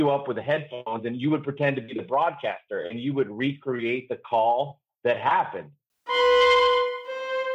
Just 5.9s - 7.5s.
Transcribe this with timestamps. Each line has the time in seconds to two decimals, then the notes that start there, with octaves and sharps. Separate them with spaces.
6.09 B4 C6
7.07 C5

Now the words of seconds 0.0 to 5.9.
you up with the headphones, and you would pretend to be the broadcaster, and you would recreate the call that happened.